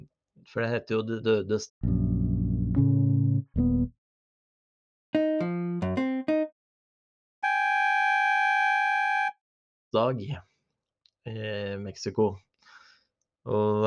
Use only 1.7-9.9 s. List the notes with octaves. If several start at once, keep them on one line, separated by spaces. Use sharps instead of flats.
A#1 F#2
A2 C#3 C#4
D#1 A#2 A#3 B3
D#4
F3
F#2
C4
D#4
G5 G#5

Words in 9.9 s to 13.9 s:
dag i Mexico. Og